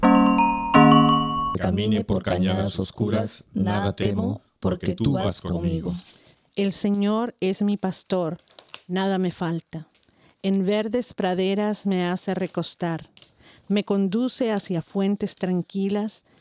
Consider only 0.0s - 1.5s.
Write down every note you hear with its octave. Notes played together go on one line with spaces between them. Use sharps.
G3 A#3 C#4 C6
C6
C6
A#5
D#3 A#3 C#4 C6
C#6
C#6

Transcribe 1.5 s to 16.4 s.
camine por cañadas oscuras, nada temo, porque tú vas conmigo. El Señor es mi pastor, nada me falta. En verdes praderas me hace recostar, me conduce hacia fuentes tranquilas